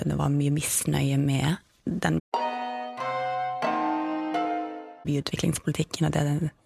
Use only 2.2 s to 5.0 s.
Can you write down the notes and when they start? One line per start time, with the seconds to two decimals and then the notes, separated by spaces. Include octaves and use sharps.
2.34 B3 B4 D#5 A#5
2.97 C3 C4 C5 F#5
3.62 F3 A#3 C4 D#4 E5 F#5 A5
4.34 A4 B4 F5